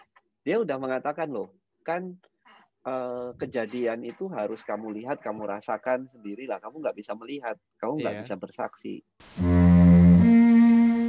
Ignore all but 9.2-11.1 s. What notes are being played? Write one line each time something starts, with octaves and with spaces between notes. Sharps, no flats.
F2
A#3